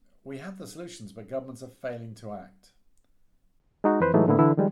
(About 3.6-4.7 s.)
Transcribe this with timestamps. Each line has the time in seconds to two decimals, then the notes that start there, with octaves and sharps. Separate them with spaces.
3.84 G#3 D#4 F#4
4.00 F2 E3 B4 C5
4.14 A2 E3 F#3 G#3 A3 D#4
4.27 A2 D3 A#3 B3 E4
4.39 D3 E3 E4
4.57 D#3 F3 G3 G#3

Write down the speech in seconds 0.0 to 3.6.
We have the solutions, but governments are failing to act.